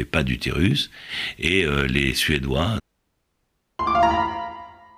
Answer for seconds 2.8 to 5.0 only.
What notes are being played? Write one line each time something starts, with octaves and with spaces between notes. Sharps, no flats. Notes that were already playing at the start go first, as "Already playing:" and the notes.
C6
D6
F5
A#5
B5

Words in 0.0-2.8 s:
pas d'utérus, et les Suédois